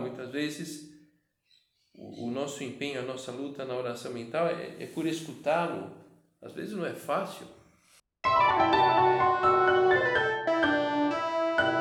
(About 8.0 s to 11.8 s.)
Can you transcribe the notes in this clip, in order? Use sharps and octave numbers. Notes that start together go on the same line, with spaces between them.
E5 C6
B5
D5
A5
F#4
E4 G5
G4 A5
F#4
E4
F#4 A5
C6
E6
F#6
A6
C5
B4
A4 G6
E4
D4 G6
E4
F#6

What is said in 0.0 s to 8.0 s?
Muitas vezes, o, o nosso empenho, a nossa luta na oração mental é, é por escutá-lo às vezes não é fácil.